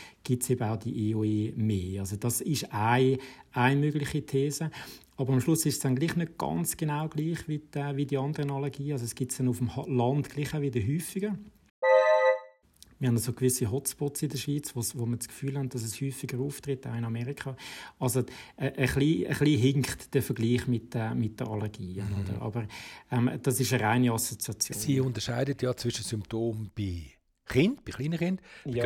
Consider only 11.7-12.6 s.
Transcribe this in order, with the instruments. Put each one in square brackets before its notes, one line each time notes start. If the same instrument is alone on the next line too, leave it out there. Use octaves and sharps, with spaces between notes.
[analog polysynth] C5 D#5 A5 B6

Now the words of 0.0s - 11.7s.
gibt es eben auch die EOE mehr. Also das ist eine, eine mögliche These. Aber am Schluss ist es dann gleich nicht ganz genau gleich wie die, wie die anderen Allergien. Also es gibt es dann auf dem Land gleich auch wieder häufiger.